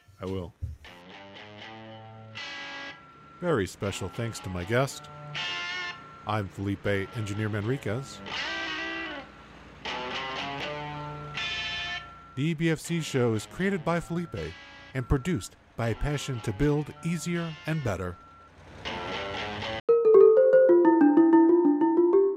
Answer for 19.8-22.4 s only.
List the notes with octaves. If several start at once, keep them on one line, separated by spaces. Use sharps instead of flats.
A#4
A4
G4
A4
C5
C5
F4
E4
D4
E4
E4
F4
D4
E4
F4
G4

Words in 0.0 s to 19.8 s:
I will. Very special thanks to my guest. I'm Felipe Engineer Manriquez. The EBFC show is created by Felipe and produced by a passion to build easier and better.